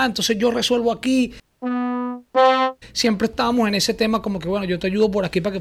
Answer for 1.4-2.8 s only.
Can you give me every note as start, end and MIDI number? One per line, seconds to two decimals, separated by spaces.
1.62 2.14 59
2.36 2.64 60